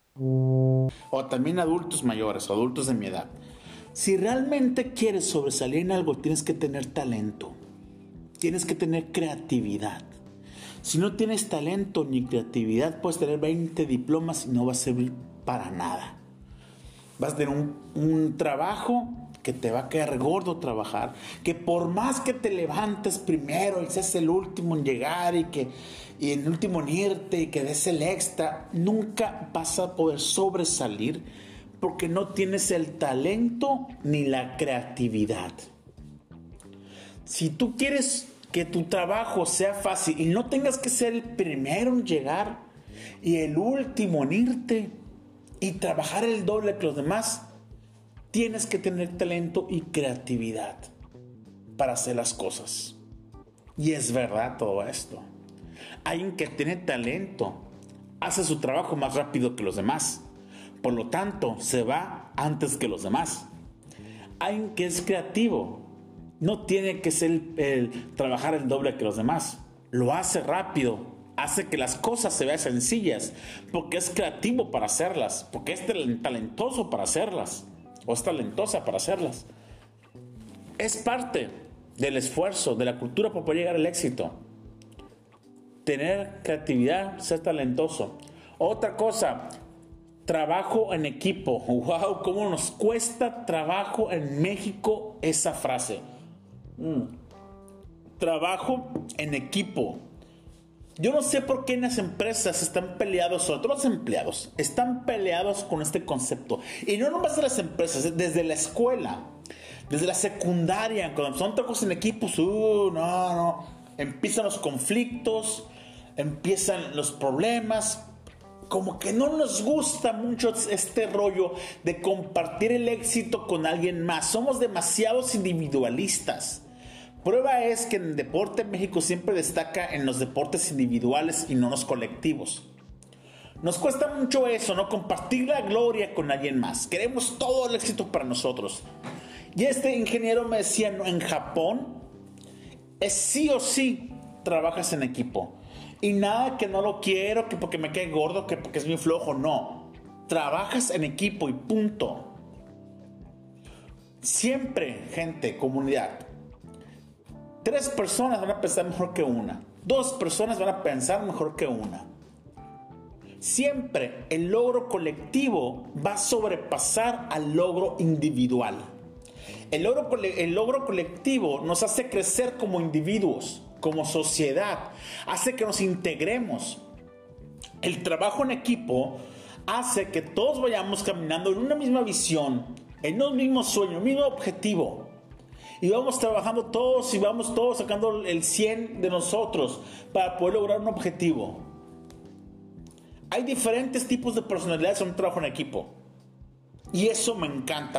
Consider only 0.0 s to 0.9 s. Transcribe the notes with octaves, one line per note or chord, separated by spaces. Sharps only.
C3